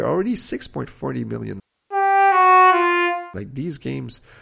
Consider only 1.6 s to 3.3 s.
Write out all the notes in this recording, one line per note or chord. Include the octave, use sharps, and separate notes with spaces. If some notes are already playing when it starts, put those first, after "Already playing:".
G4
F#4
F4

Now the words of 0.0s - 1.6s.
Already six point forty million.